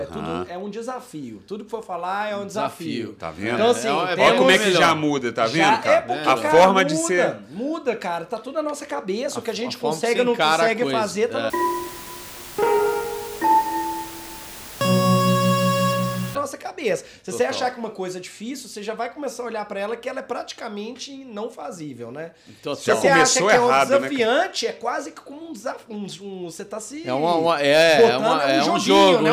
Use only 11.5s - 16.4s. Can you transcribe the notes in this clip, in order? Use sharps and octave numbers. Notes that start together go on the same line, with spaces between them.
F4
G#4 A#4
E4 A5
B2 F#3 C#5